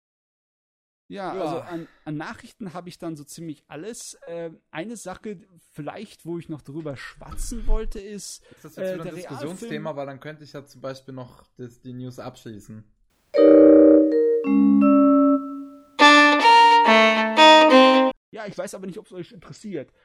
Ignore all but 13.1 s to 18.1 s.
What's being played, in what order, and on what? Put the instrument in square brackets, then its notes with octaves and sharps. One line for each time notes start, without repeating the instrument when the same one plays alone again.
[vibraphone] D#4 G4 A#4 B4 C#5 D5
A#4
G#3 C#4
C#4 D5 E6
[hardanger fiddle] D4
A#4
A3
D#4
C4